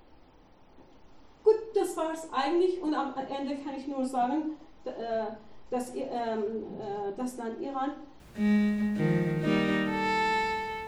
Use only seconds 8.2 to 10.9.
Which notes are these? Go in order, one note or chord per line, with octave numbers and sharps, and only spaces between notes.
G#3
D#3 F3
G3 A#3 D#4
A4